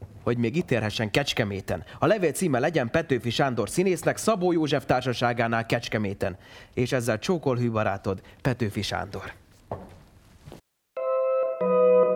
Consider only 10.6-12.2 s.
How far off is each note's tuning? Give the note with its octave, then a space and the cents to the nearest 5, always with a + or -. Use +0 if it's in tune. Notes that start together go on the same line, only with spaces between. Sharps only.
C5 +0 E5 -15
F#3 +0 B4 +20 D#5 +0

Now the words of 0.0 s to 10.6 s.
hogy még itt érhessen Kecskeméten. A levél címe legyen Petőfi Sándor színésznek Szabó József társaságánál Kecskeméten. És ezzel csókol hű barátod, Petőfi Sándor.